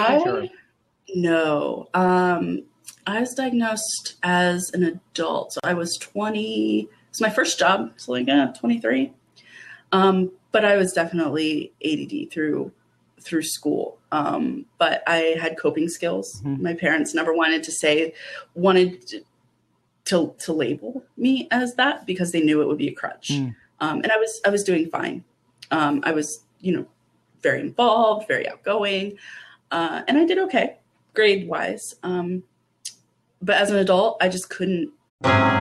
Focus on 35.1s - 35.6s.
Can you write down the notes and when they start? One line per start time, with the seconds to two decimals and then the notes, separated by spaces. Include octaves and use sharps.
35.24 G#2 C3 F#3 C#4 G#4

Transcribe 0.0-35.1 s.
or? No. Um, I was diagnosed as an adult. So I was 20. It's my first job. So like, yeah, 23. Um, but I was definitely ADD through through school. Um, but I had coping skills. Mhm. My parents never wanted to say, wanted to, to, to label me as that because they knew it would be a crutch. Mm. Um, and I was, I was doing fine. Um, I was, you know, very involved, very outgoing. Uh, and I did okay grade wise. Um, but as an adult, I just couldn't